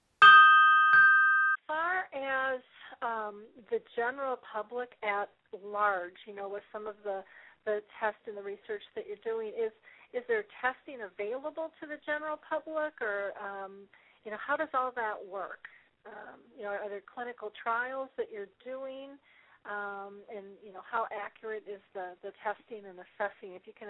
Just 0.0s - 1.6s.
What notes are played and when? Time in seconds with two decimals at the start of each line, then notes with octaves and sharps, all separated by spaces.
0.22 D#6 G6 E7 G7
0.93 G6